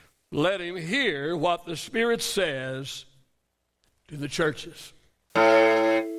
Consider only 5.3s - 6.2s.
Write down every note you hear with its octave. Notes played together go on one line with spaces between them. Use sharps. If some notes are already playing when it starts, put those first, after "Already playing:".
A2